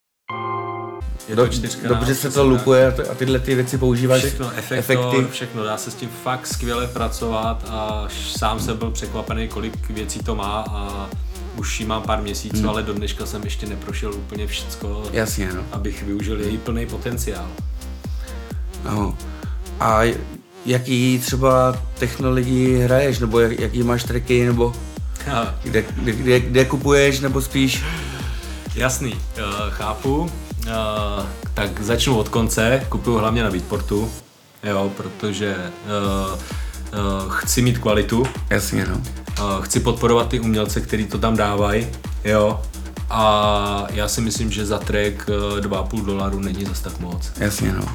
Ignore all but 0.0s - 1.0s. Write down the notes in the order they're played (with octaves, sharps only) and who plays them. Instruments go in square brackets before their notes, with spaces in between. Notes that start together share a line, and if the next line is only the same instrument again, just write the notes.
[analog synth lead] A2 [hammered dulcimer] F3 G4 [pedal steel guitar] C6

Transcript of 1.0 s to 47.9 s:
Je to Do- čtyřkanál, dobře se to tak. lupuje a, tyhle ty věci používáš. Všechno, efektor, efekty. všechno, dá se s tím fakt skvěle pracovat a sám jsem byl překvapený, kolik věcí to má a už ji mám pár měsíců, hmm. ale do dneška jsem ještě neprošel úplně všecko, Jasně, no. abych využil její plný potenciál. no. A jaký třeba technologii hraješ, nebo jak, jaký máš tracky, nebo kde, kde, kde, kde kupuješ, nebo spíš Jasný, eh, chápu. Eh, Tak začnu od konce, kupuju hlavně na Beatportu, jo, protože eh, eh, chci mít kvalitu, Jasně, no. Uh, chci podporovat ty umělce, který to tam dávají, jo. A já si myslím, že za track uh, 2,5 dolaru není zas tak moc. Jasně, no.